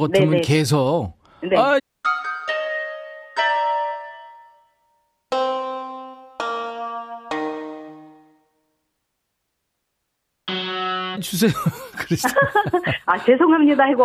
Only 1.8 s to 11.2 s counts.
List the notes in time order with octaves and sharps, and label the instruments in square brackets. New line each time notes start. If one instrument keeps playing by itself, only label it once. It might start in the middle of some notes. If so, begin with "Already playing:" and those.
[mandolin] F#5 D#6 F6
G6
C#5 D#5 A5
D5 E5 A#5 G6
[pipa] C4
A#3
D#3
[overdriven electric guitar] F#3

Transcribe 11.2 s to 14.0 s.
주세요. 아 죄송합니다 하고